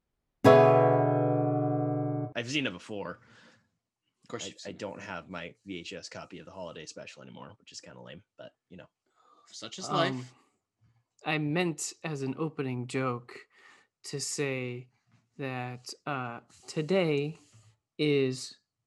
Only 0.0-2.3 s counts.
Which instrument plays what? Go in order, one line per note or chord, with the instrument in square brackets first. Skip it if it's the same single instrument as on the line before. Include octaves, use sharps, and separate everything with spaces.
[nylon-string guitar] B2 D3 G#4 B4 C#5 E5